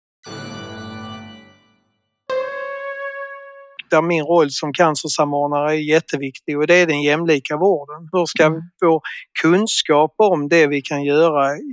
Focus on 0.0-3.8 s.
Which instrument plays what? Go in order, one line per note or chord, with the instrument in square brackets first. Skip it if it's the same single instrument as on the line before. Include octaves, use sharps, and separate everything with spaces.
[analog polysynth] G1 A2 D6 F#6 B6
[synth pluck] C5 [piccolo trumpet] C#5